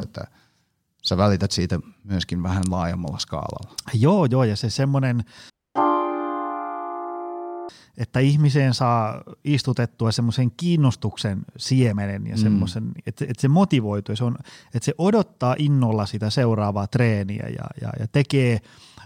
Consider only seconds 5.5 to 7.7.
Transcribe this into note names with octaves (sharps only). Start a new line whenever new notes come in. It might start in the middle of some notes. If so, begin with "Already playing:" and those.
D4 F4 G#4 G5